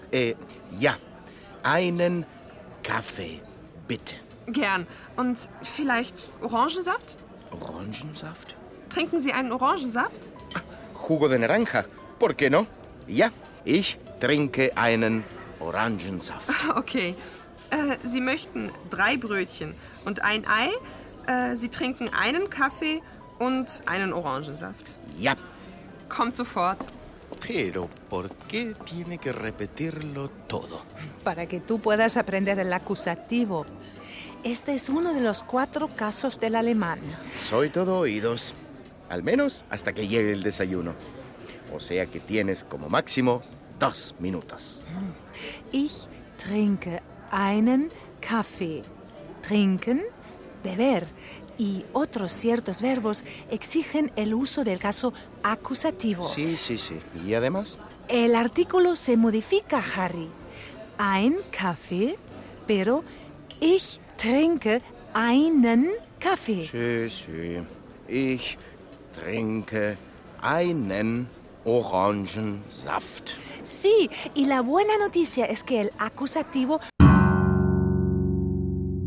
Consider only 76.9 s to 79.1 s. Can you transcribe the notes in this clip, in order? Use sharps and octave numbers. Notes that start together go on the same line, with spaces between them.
C#2 F#2